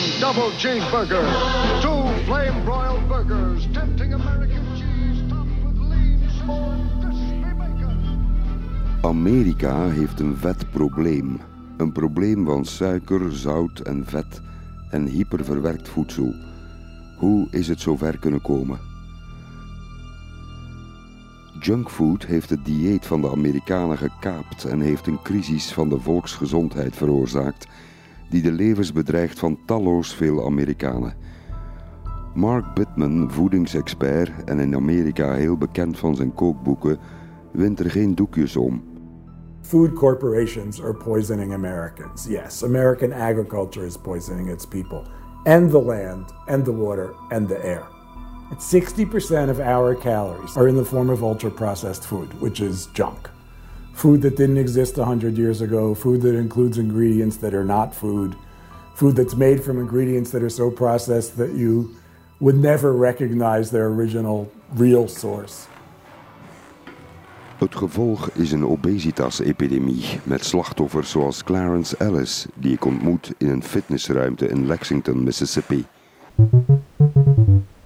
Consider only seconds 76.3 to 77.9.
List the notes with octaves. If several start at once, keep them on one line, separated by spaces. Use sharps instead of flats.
A2
B2
C#3
D3
C#3
C#3
A2
G2